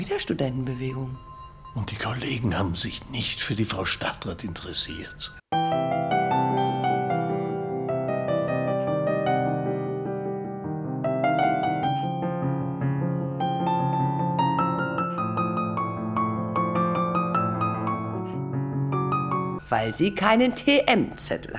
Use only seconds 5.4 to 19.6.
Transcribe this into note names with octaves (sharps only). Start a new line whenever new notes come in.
E3 G5
C3 E5
E3 F5
G3 F#5
C3 A5
G3
G5
G3
F#5
G3
E3 F5
G3
G3
C3
C3 E5
G3 D#5
E3 D5
C3 D#5
G3 D5
D#3 D5
G3 D#5
C3 F#5
D#3
G3
G3
G3
G3
G3
D#3
C3
C3 E5
D#3 F5
F#5
G3 F5
D#3 F#5
C#3 G5
F3
F3
C#3
C#3
C#3
F3
F3
F3 G5
F3
A5
C#3
A5
C#3
F3 A5
C#3 A#5
F3 E6
F3 F6
F3 E6
A2 D#6
F3 D#6
A2 D#6
A2 C#6
A2
A2 C#6
F3
F3 C#6
F3 D6
F3 D6
F3 D#6
A2 E6
A2
D#6
A2
C#6
A2
F#3
C#3
C#3
C#3
F#3 D6
F#3 D#6
F#3 C#6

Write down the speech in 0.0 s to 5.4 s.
wieder Studentenbewegung. Und die Kollegen haben sich nicht für die Frau Stadtrat interessiert.